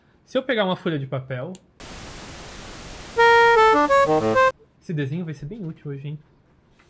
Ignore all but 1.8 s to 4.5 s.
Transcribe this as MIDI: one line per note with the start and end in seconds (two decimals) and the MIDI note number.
3.18 3.55 70
3.56 3.73 69
3.74 3.85 62
3.90 4.04 73
4.06 4.18 51
4.18 4.33 45
4.35 4.48 72